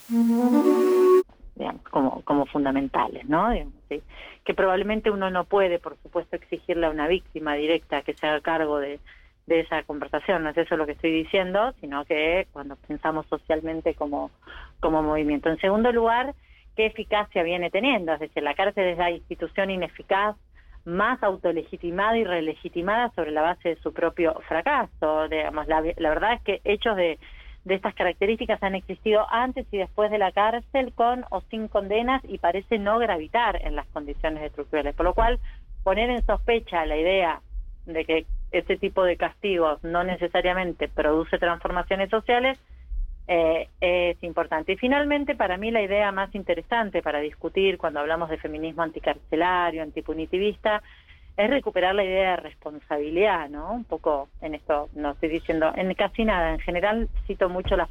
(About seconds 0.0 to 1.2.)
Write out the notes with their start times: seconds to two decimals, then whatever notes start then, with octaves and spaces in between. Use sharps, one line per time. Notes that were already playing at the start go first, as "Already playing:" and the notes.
0.10 A#3
0.27 A#3
0.39 B3
0.52 D4
0.63 F#4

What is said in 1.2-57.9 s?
digamos, como, como fundamentales, ¿no? Digamos. Que probablemente uno no puede, por supuesto, exigirle a una víctima directa que se haga cargo de, de esa conversación, no es eso lo que estoy diciendo, sino que cuando pensamos socialmente como, como movimiento. En segundo lugar, ¿qué eficacia viene teniendo? Es decir, la cárcel es la institución ineficaz más autolegitimada y relegitimada sobre la base de su propio fracaso. Digamos, la, verdad es que hechos de, de estas características han existido antes y después de la cárcel con o sin condenas y parece no gravitar en las condiciones estructurales. Por lo cual, poner en sospecha la idea de que este tipo de castigos no necesariamente produce transformaciones sociales eh, es importante. Y finalmente, para mí la idea más interesante para discutir cuando hablamos de feminismo anticarcelario, antipunitivista, es recuperar la idea de responsabilidad, ¿no? Un poco en esto, no estoy diciendo, en casi nada, en general cito mucho las